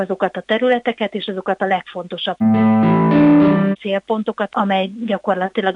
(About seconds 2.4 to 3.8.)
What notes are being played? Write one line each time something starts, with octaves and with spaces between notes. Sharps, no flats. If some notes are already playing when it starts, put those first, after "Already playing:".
Already playing: A2
A3
E3
D4
G3